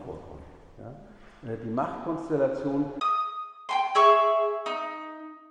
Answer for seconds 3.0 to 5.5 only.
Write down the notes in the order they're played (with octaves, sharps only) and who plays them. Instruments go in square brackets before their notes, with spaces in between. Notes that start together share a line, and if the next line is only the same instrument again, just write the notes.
[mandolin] D#6
G5 G#5 C6
G#4 E5 C#6
D#4